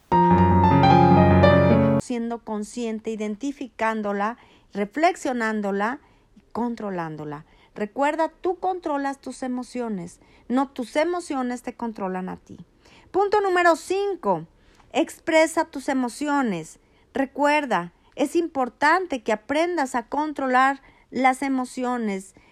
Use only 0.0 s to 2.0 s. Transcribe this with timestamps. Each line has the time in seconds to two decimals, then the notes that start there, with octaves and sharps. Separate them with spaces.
0.12 F3 A#5
0.30 F#2
0.38 A#5
0.51 F#2
0.64 A5
0.71 C#3
0.83 G5
0.90 F3 G#5
1.11 F#2
1.17 D#5
1.30 F#2
1.43 D5
1.50 C#3
1.70 A3 C#5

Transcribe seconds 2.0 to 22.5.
Siendo consciente, identificándola, reflexionándola y controlándola. Recuerda, tú controlas tus emociones, no tus emociones te controlan a ti. Punto número 5. Expresa tus emociones. Recuerda, es importante que aprendas a controlar las emociones.